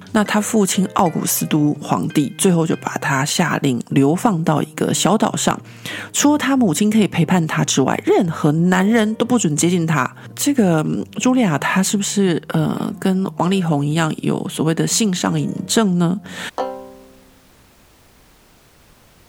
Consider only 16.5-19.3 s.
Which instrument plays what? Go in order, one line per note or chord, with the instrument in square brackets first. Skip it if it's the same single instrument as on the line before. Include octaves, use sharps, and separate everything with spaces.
[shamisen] G3 C4